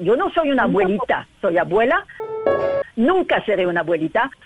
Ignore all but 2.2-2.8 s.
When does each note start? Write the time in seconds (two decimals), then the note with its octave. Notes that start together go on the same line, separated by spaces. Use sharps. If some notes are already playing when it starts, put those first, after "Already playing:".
Already playing: A4
2.46 C#5